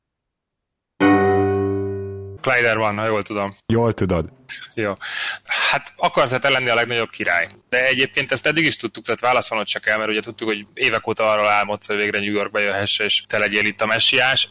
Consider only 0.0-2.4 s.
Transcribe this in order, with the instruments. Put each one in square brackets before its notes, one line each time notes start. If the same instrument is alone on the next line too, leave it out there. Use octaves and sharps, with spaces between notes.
[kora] G2 D#5 F#5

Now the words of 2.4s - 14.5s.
Kleider van, ha jól tudom. Jól tudod. Jó. Hát akarsz te lenni a legnagyobb király. De egyébként ezt eddig is tudtuk, tehát válaszolnod csak el, mert ugye tudtuk, hogy évek óta arról álmodsz, hogy végre New Yorkba jöhess, és te legyél itt a messiás.